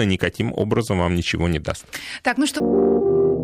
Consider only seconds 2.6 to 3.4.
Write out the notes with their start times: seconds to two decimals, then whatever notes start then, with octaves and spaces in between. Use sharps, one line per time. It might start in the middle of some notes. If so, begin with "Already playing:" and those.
Already playing: D2 D3 F#3 A#3
2.70 F4 G4
3.01 E2 C3 D#3 F4 G4